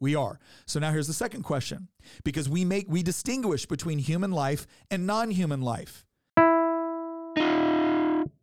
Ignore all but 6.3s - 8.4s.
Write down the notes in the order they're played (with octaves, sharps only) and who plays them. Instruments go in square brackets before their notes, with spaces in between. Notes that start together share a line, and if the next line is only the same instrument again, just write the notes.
[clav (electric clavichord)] E4
[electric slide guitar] D#4 F4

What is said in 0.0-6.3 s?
We are. So now here's the second question because we make we distinguish between human life and non-human life.